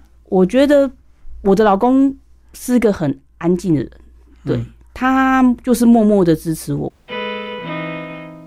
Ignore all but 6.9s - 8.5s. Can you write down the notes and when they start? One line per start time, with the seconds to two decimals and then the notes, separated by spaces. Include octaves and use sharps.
7.08 G#3 A4 B4
7.62 E3 C4 D#4